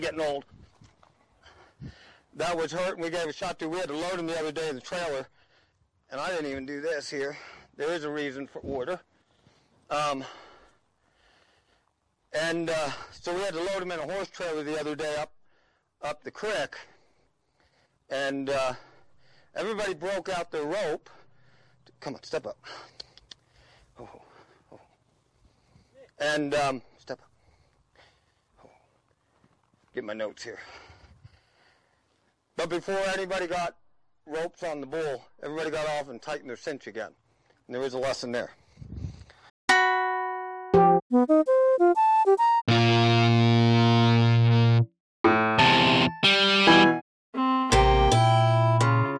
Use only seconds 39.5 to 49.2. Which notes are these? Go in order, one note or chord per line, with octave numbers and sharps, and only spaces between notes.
F#4 B5
F3 G4
B3
D#4
C5
F4
A5
G4
A#5
A#2 F4
A2
E2 C3 A5
G3
B2 E3 G#5
C4
A1 C3 A#3 G5
A#2 E4
C#3 F4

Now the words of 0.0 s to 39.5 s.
getting old. That was hurt and we gave a shot to, we had to load him the other day in the trailer. And I didn't even do this here. There is a reason for order. Um, and uh, so we had to load him in a horse trailer the other day up up the creek. And uh, everybody broke out their rope. Come on, step up. Oh, oh. And um, step up. Oh. Get my notes here. But before anybody got ropes on the bull, everybody got off and tightened their cinch again. And there is a lesson there.